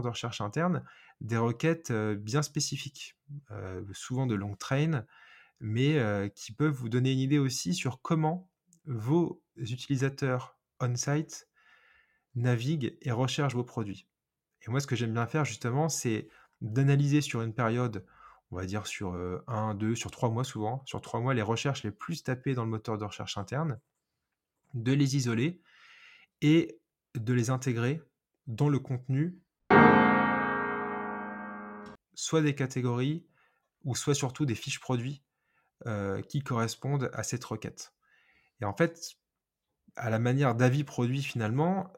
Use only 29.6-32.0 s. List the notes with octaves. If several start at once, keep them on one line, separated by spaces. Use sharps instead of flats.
F2 G#2 D3 A#3